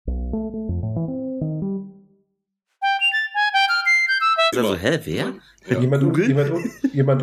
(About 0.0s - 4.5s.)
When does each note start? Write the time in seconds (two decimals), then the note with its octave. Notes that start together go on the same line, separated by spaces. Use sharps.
0.07 B1
0.33 A3
0.54 A3
0.69 F2
0.83 A2
0.96 E3
1.08 C4
1.41 D#3
1.62 G3
2.82 G5
3.00 F7
3.13 A6
3.34 G#5
3.54 G5
3.69 F6
3.86 C7
4.08 G6
4.21 E6
4.37 E5